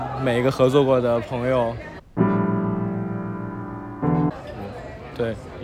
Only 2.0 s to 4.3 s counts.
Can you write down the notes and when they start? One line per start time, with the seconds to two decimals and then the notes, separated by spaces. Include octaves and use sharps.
2.17 A#1 A2 G3
4.02 E1 E2 D3